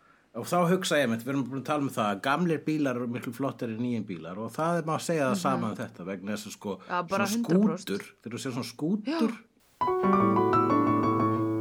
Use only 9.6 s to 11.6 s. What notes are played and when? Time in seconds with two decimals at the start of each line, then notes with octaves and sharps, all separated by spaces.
9.81 B5
9.87 F#4 C#6
10.03 G3 C#6
10.13 D6
10.20 A2 C#6
10.36 F#4 B5
10.53 A2 E6
10.70 D4 C#6
10.86 A2 C#6
11.03 A2 C#6
11.20 A2 C#6
11.36 A2